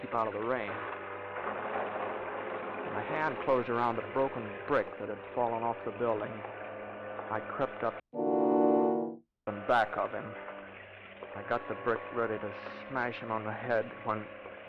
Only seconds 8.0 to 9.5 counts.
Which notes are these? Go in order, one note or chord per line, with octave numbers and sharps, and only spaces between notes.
A#2 D3 E3 A#3 D4 F#4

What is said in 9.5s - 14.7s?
in back of him. I got the brick ready to smash him on the head when